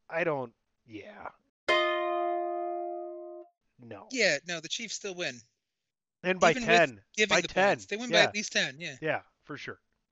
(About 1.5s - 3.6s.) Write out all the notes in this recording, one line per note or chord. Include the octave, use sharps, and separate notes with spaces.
F4 D#5